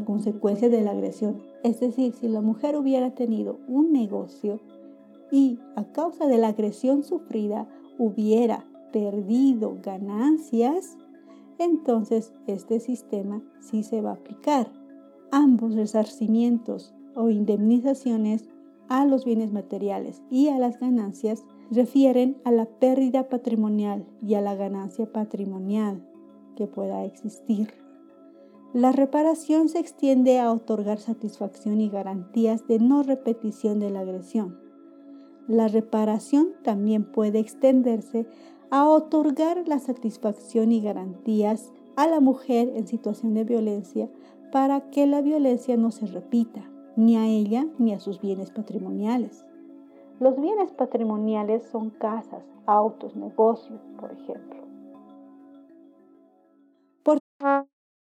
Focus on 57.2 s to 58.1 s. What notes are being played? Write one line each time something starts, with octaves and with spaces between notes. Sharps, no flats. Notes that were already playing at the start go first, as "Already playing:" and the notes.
C#4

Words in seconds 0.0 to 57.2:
consecuencia de la agresión. Es decir, si la mujer hubiera tenido un negocio y a causa de la agresión sufrida hubiera perdido ganancias, entonces este sistema sí se va a aplicar. Ambos resarcimientos o indemnizaciones a los bienes materiales y a las ganancias refieren a la pérdida patrimonial y a la ganancia patrimonial que pueda existir. La reparación se extiende a otorgar satisfacción y garantías de no repetición de la agresión. La reparación también puede extenderse a otorgar la satisfacción y garantías a la mujer en situación de violencia para que la violencia no se repita, ni a ella ni a sus bienes patrimoniales. Los bienes patrimoniales son casas, autos, negocios, por ejemplo. Por